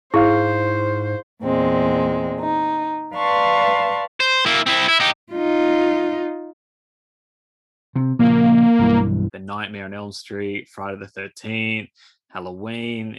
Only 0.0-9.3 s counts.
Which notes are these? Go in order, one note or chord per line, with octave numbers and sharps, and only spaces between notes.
G#2 E4 G#4 C5 F5 C#6
E2 A#2 G#3 C4
D#4
B4 D5 F5 A5 C6 C#6
C5
A#3 E4
C4 E4
E4
D#4 G4
D#4 F4
C3
A#2 C#3 F3 A#3
B1 G2 E3